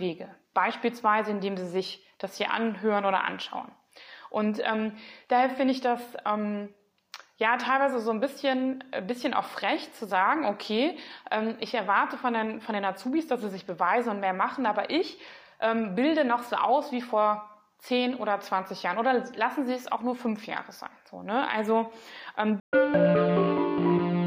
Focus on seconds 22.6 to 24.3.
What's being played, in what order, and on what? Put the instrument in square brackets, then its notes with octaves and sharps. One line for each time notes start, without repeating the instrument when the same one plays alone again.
[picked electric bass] D4 [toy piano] C5
[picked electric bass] F3 [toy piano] D5
[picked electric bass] F3 [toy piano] A4
[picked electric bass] D4 [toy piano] G4
[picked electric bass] D4 [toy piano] F4
[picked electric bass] F3
[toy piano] F4
[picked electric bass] F3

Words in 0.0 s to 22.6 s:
Wege. Beispielsweise, indem sie sich das hier anhören oder anschauen. Und ähm, daher finde ich das ähm, ja teilweise so ein bisschen, ein bisschen auch frech zu sagen, okay, ähm, ich erwarte von den, von den Azubis, dass sie sich beweisen und mehr machen, aber ich ähm, bilde noch so aus wie vor 10 oder 20 Jahren oder lassen Sie es auch nur fünf Jahre sein. So, ne? Also ähm,